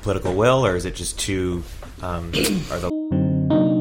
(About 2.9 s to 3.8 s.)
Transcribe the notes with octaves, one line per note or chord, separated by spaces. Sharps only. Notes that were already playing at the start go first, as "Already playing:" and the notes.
Already playing: D#4
F#2 D3 F#3 C4
C3 F#3 A#3 D4 D#4